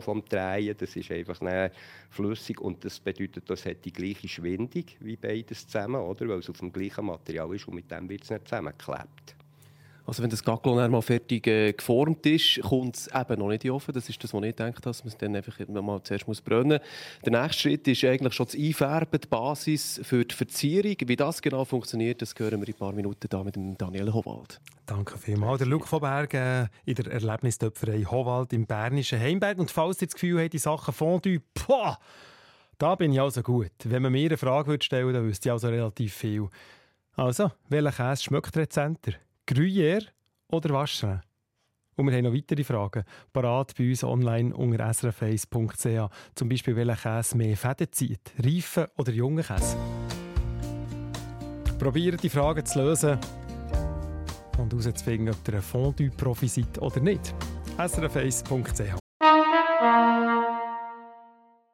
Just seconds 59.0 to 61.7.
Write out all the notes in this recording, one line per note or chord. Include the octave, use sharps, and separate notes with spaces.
D#4
E4
A#3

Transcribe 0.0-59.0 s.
vom Drehen. Das ist einfach flüssig und das bedeutet, das hat die gleiche Schwindung wie beides zusammen, oder? Weil es auf dem gleichen Material ist und mit dem wird es nicht zusammengeklebt. Also wenn das Gackelon mal fertig äh, geformt ist, kommt es eben noch nicht in den Ofen. Das ist das, was ich denke, dass man es dann einfach mal zuerst muss brennen muss. Der nächste Schritt ist eigentlich schon das Einfärben, die Basis für die Verzierung. Wie das genau funktioniert, das hören wir in ein paar Minuten da mit dem Daniel Howald. Danke vielmals. Der Luc von Bergen in der Erlebnistöpferei Howald im bernischen Heimberg. Und falls ihr das Gefühl habt, die Sachen Fondue, boah, da bin ich also gut. Wenn man mir eine Frage stellen würde, dann wüsste ich also relativ viel. Also, welcher Käse schmeckt rezenter? Gruyère oder Waschre? Und wir haben noch weitere Fragen. Parat bei uns online unter srface.ch. Zum Beispiel, welcher Käse mehr Fäden zieht. Reifen oder junge Käse? Probiert die Fragen zu lösen und herauszufinden, ob ihr ein Fondue-Profi seid oder nicht. srface.ch.